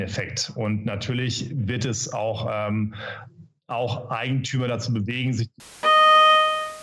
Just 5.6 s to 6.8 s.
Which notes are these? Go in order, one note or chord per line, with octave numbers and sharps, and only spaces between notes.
D#5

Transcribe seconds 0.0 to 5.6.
Effekt und natürlich wird es auch ähm, auch Eigentümer dazu bewegen, sich zu